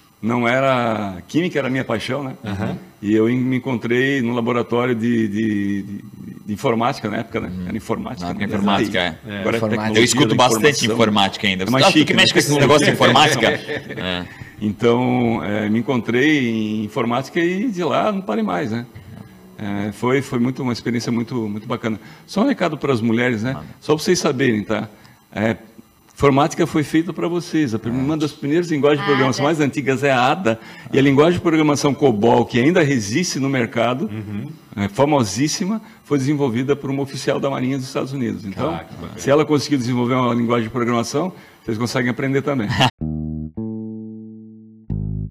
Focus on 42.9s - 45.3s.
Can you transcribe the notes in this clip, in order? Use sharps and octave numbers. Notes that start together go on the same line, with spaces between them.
D#2
A2
G#1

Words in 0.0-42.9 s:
não era química era minha paixão, né? Uhum. E eu me encontrei no laboratório de, de, de, de informática na época, né? Uhum. Era informática. Não, né? informática, é. é. Agora é informática. Eu escuto bastante informática ainda. É mais chique, que mexe com esse negócio de informática? é. Então, é, me encontrei em informática e de lá não parei mais, né? É, foi foi muito uma experiência muito muito bacana. Só um recado para as mulheres, né? Só para vocês saberem, tá? É, Informática foi feita para vocês. Uma das primeiras linguagens de programação mais antigas é a ADA. E a linguagem de programação COBOL, que ainda resiste no mercado, uhum. é famosíssima, foi desenvolvida por uma oficial da Marinha dos Estados Unidos. Então, ah, se ela conseguiu desenvolver uma linguagem de programação, vocês conseguem aprender também.